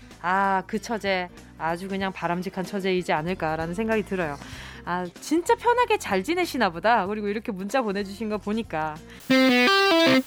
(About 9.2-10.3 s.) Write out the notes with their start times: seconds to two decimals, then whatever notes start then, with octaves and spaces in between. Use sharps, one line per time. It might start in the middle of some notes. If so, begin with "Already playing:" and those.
9.31 C4
9.49 B3
9.67 G4
9.91 E4
10.06 C4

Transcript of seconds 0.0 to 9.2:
아, 그 처제 아주 그냥 바람직한 처제이지 않을까라는 생각이 들어요. 아, 진짜 편하게 잘 지내시나 보다. 그리고 이렇게 문자 보내주신 거 보니까.